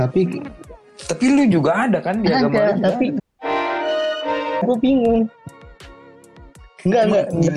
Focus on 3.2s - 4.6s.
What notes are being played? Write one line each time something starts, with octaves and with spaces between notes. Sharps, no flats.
D4 D#4 F4 G4 A#4 E5
D#5 F#6
D4 D#4 A#4 C5 A#5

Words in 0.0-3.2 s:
Tapi Tapi lu juga ada kan di agama lu juga tapi ada.